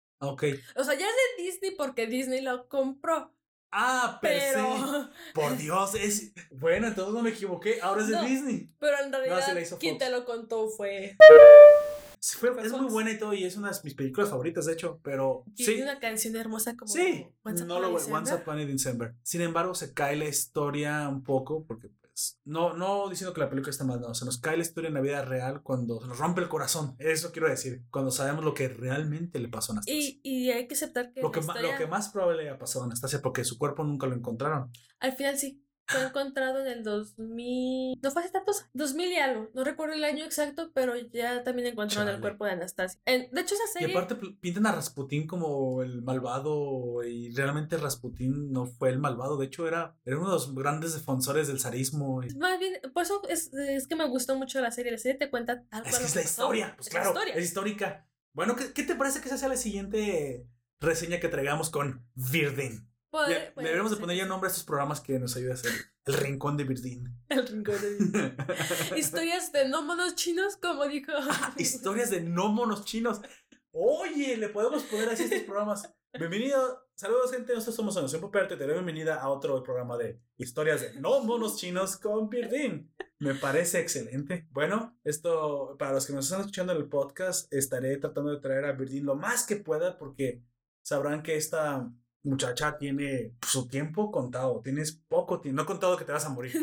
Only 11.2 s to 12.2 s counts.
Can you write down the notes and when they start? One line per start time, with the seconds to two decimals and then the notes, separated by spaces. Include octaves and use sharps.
11.21 D#5
11.29 A#4
11.38 D5